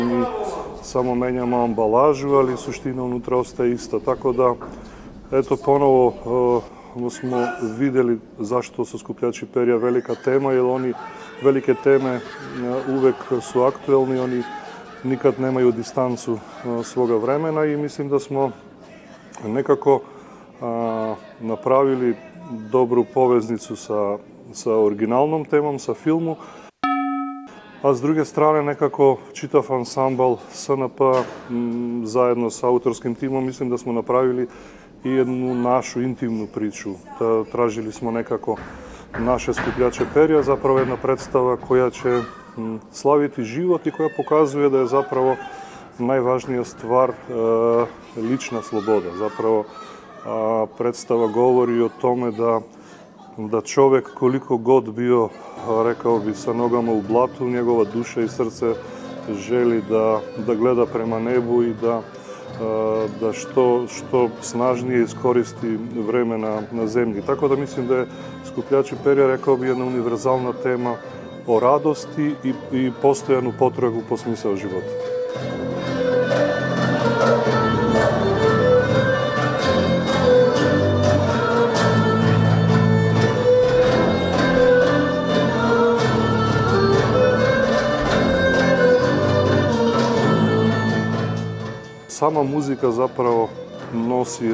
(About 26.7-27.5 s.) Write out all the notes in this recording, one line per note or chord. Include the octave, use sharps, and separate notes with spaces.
C#4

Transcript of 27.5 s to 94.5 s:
a s druge strane nekako čitav ansambal SNP zajedno sa autorskim timom mislim da smo napravili i jednu našu intimnu priču. Tražili smo nekako naše skupljače perja, zapravo jedna predstava koja će slaviti život i koja pokazuje da je zapravo najvažnija stvar e, lična sloboda. Zapravo a, predstava govori o tome da da čovek koliko god bio, rekao bi, sa nogama u blatu, njegova duša i srce želi da, da gleda prema nebu i da, da što, što snažnije iskoristi vreme na, na zemlji. Tako da mislim da je skupljači perja, rekao bi, jedna univerzalna tema o radosti i, i postojanu potragu po smisao života. Sama muzika zapravo nosi,